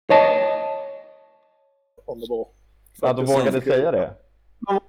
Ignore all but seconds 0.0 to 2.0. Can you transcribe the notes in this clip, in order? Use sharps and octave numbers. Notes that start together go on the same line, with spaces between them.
C#5 D#5 A5